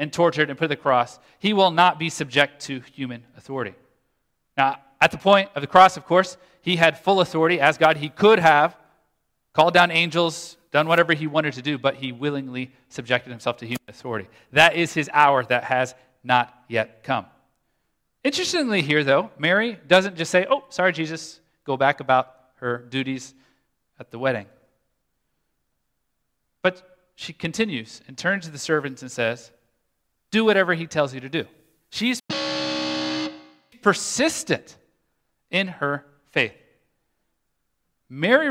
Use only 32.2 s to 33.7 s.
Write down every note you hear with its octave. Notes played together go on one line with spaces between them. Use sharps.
D#4 C#5